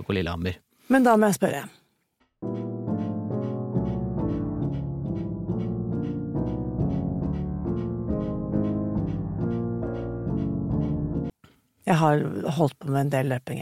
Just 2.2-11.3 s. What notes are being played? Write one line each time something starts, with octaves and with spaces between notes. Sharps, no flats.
A#2 G3 B3 E4
G#2 F3 A3 D4 F4
B2 G#3 C#4 F#4
C2 A#2 F#3 A3
A1 G2 E3 A3 D4
C#2 C#3 F3
A#1 G#2 E3 G3
A#1 A#2 F#3 A3
F#2 D3 F3 A#3
C2 A#2 F#3 B3 D#4
G1 F2 C#3 F#3 A3
D2 D3 F#3
A#2 F3 A3
F1 D#2 D#3 G#3 C4
G#2 D#3 G#3 C4 E4
A1 G2 D3
A#2 F3 A#3
A#1 A#2 F3 A#3 C#4
F#1 F#2 C#3 E3 A3
F1 D#2 D3 F3 A3
C#3 F3 A#3